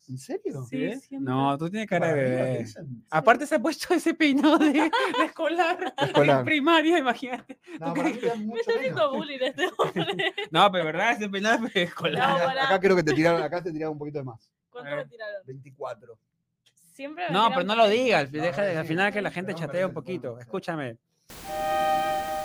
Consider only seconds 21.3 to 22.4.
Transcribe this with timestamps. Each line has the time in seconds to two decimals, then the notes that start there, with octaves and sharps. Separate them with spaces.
21.48 D#5 G5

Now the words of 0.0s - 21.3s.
¿En serio? Sí, ¿Sí? siempre. No, tú tienes cara de maravilla, ¿qué bebé. Aparte se ha puesto ese peinado de, de escolar, Escolar. en primaria, imagínate. No, para mí Me está haciendo bullying este hombre. No, pero verdad, ese peinado es escolar. No, Acá- creo que te tiraron, acá te tiraron un poquito de más. ¿Cuánto A me tiraron? 24. Siempre me No, pero no lo digas, deja, no, al final que la gente no, chatea un poquito. Escúchame.